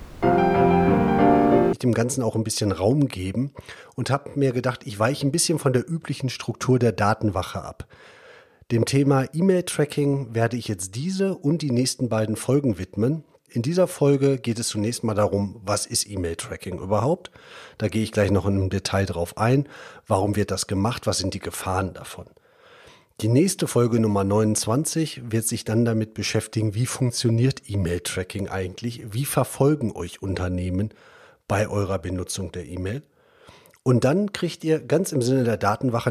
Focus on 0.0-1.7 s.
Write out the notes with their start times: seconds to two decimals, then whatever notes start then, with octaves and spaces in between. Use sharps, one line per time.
0.23 C2 C3 F3 C4 F5
0.38 G5
0.54 F2 C3 G3 C4 F5
0.71 G5
0.87 G2 D3 A#3
1.08 G5
1.19 D2 C3 A#3 D4 F5
1.51 C3 F3 D5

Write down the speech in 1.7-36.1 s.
ich dem Ganzen auch ein bisschen Raum geben und habe mir gedacht, ich weiche ein bisschen von der üblichen Struktur der Datenwache ab. Dem Thema E-Mail-Tracking werde ich jetzt diese und die nächsten beiden Folgen widmen. In dieser Folge geht es zunächst mal darum, was ist E-Mail-Tracking überhaupt? Da gehe ich gleich noch im Detail drauf ein. Warum wird das gemacht? Was sind die Gefahren davon? Die nächste Folge Nummer 29 wird sich dann damit beschäftigen, wie funktioniert E-Mail-Tracking eigentlich? Wie verfolgen euch Unternehmen bei eurer Benutzung der E-Mail? Und dann kriegt ihr ganz im Sinne der Datenwache